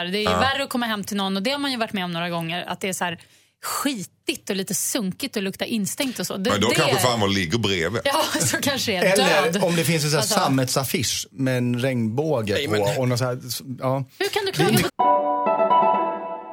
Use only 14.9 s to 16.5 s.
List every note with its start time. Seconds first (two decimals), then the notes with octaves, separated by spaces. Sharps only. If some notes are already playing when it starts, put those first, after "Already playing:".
14.99 D4 B4 F#5 B5
15.46 E5 A5
15.58 E5 A5
15.70 F#5 B5
15.82 E5 A5
15.93 B4 E5 A5
15.98 E4